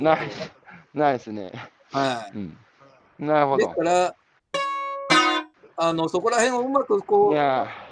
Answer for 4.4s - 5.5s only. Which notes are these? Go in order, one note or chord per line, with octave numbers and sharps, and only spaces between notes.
C#5
B3 D#4 F4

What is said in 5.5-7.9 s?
あのそこら辺をうまくこいうや